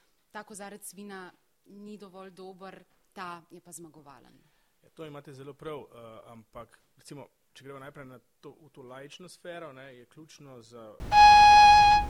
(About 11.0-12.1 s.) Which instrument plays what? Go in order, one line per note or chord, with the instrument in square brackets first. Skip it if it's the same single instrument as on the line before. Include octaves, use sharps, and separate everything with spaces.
[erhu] G#5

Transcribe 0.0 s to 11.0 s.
ta kozarec vina ni dovolj dober, ta je pa zmagovalen? Ja, to imate zelo prav, uh, ampak recimo, če gremo najprej na to, v to lajično sfero, ne, je ključno za,